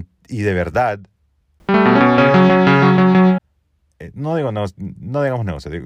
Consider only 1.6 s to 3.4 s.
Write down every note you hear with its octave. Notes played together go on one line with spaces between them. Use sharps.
G3
A3
B2
C#4
B2
C#3 C#4
F#3
F#3
C#3
F#3
F#3
F#3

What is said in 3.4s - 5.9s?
eh, no digo no, no digamos negocio,